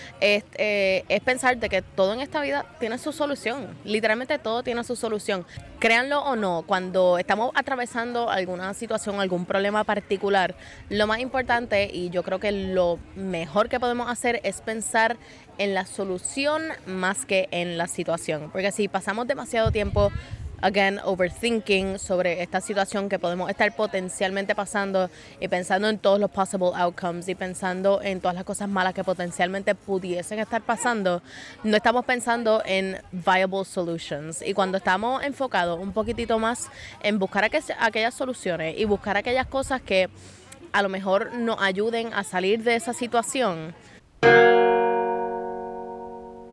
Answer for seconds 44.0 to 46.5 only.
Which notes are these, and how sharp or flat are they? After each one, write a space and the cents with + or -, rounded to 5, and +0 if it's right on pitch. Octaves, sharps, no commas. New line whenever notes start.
F#3 +0 A#3 +0